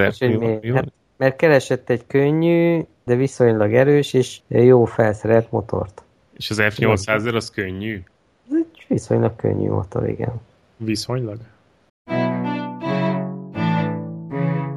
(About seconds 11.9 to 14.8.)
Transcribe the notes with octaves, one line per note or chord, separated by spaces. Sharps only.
B2 F#3 E4
D4
C#3 F#3 E4
A2 E3 D4
C#3 E3